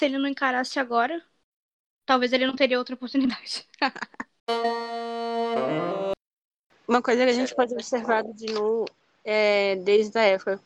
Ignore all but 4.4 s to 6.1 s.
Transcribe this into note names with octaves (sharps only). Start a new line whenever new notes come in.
A#3
A#3
C3
D#3
F3
G3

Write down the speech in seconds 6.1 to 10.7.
Uma coisa que a gente pode observar de novo é, desde a época